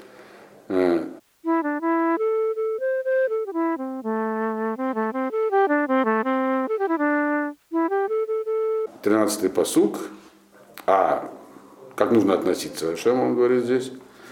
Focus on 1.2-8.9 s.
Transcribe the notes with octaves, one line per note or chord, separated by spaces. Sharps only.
E4
D4
E4
A4
A4
C5
C5
A4
G4
E4
C4
A3
C4
A3
C4
A4
G4
D4
C4
A3
C4
A4
G4
E4
D4
E4
G4
A4
A4
A4